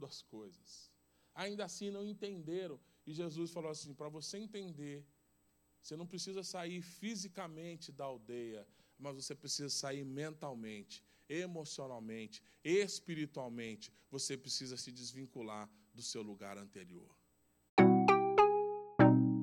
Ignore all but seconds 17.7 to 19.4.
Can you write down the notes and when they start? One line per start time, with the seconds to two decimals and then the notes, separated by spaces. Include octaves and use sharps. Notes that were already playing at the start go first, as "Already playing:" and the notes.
17.78 B2 G3 C4 E4 F#4 F#5
18.08 G4 G5
18.38 G#4 G#5
18.99 B2 G3 C4 D#4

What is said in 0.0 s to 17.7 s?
as coisas. Ainda assim, não entenderam. E Jesus falou assim: para você entender, você não precisa sair fisicamente da aldeia, mas você precisa sair mentalmente emocionalmente, espiritualmente, você precisa se desvincular do seu lugar anterior.